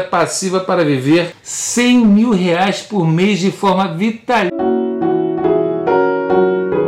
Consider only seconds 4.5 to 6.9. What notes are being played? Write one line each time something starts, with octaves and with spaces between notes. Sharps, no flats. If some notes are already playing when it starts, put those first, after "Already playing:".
Already playing: C#4 E4
A#3 F#4
E3 F#4
F#4
E3 E4 G#4
C#4 F#4 A#4
F#3 F#4 A#4
D#3 G#4 B4